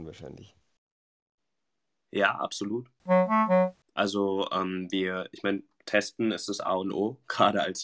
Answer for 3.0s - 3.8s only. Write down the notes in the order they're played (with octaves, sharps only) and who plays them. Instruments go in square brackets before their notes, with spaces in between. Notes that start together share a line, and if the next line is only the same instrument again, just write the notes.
[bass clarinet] F#3
A3
F#3